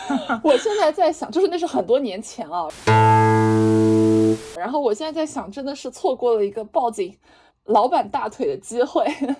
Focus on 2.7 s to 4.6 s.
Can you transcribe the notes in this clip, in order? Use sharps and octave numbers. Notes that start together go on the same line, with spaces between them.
A2